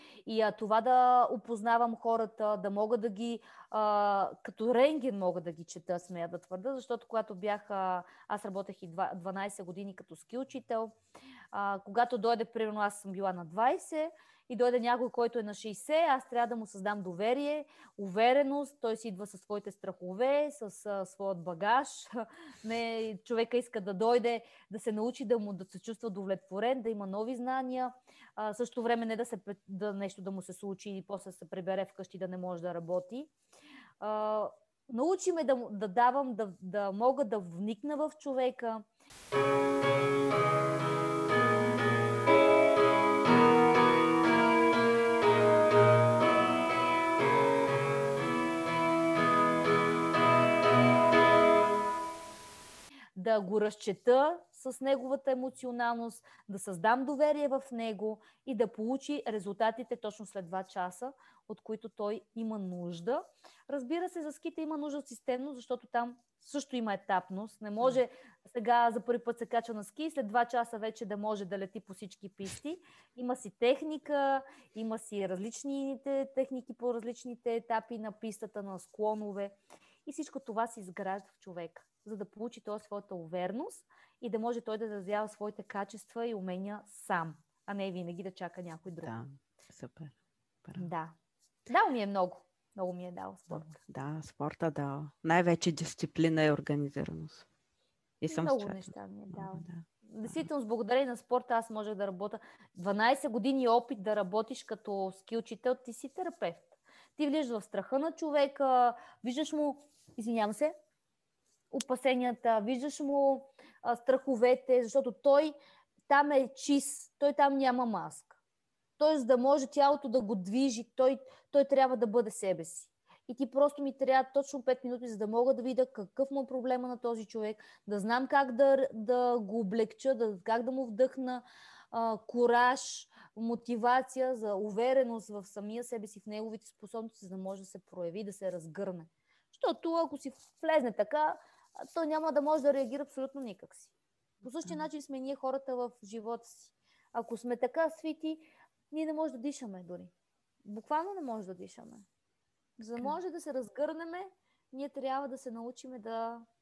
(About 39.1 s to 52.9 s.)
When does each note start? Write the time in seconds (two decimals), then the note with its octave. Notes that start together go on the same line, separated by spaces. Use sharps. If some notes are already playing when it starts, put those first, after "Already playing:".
39.32 C#3 F#3 C#4
39.82 C#3 F#3 C#4
40.30 C#3 E3 G#3
40.79 C#3 E3 G#3
41.28 A#2 G#3 B3
41.78 A#2 G#3 B3
42.27 G#3 C#4 E4
42.76 G#3 C#4 E4
43.25 E3 B3 F#4 A#4
43.74 E3 B3 F#4 A#4
44.23 A#3 E4 A#4
44.73 A#3 E4 A#4
45.22 A#2 G#3 D#4
45.71 A#2 G#3 D#4
46.20 F#3 B3 E4
46.69 F#3 B3 E4
47.18 C#3 F#3 A#3 C#4
47.67 C#3 F#3 A#3 C#4
48.17 E3 B3 E4
48.66 E3 B3 E4
49.15 E3 G#3 B3
49.64 E3 G#3 B3
50.13 B2 G#3 B3 E4
50.62 B2 G#3 B3 E4
51.12 G#3 B3 E4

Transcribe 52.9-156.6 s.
да го разчета с неговата емоционалност, да създам доверие в него и да получи резултатите точно след 2 часа, от които той има нужда. Разбира се, за ските има нужда от системно, защото там също има етапност. Не може сега за първи път се кача на ски и след 2 часа вече да може да лети по всички писти. Има си техника, има си различните техники по различните етапи на пистата, на склонове. И всичко това се изгражда в човека за да получи той своята увереност и да може той да изразява своите качества и умения сам, а не винаги да чака някой друг. Да, супер. Браво. Да. Дал ми е много. Много ми е дал спорта. Да, спорта да. Най-вече дисциплина и организираност. И съм много неща ми е дал. Да. Действително, с благодарение на спорта аз можех да работя. 12 години опит да работиш като ски учител, ти си терапевт. Ти влизаш в страха на човека, виждаш му, извинявам се, опасенията, виждаш му а, страховете, защото той там е чист, той там няма маска. Той, за да може тялото да го движи, той, той трябва да бъде себе си. И ти просто ми трябва точно 5 минути, за да мога да видя какъв му е проблема на този човек, да знам как да, да го облегча, да, как да му вдъхна а, кураж, мотивация за увереност в самия себе си, в неговите способности, за да може да се прояви, да се разгърне. Защото ако си влезне така, той няма да може да реагира абсолютно никак си. По същия начин сме ние хората в живота си. Ако сме така свити, ние не можем да дишаме дори. Буквално не може да дишаме. За да може да се разгърнеме, ние трябва да се научиме да